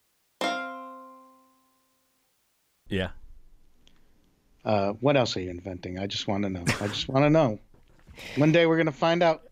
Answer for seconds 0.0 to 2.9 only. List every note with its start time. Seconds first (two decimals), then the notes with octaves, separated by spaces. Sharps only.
0.41 C4 F5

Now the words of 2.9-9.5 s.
Yeah. Uh, what else are you inventing? I just want to know. I just want to know. One day we're going to find out.